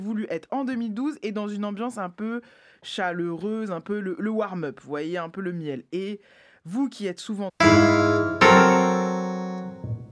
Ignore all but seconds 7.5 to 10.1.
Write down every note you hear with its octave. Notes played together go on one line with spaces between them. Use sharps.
G#2 E4 F5
F#3 C4 A4 A#4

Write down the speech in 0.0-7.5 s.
voulu être en 2012 et dans une ambiance un peu chaleureuse, un peu le, le warm-up, vous voyez, un peu le miel. Et vous qui êtes souvent en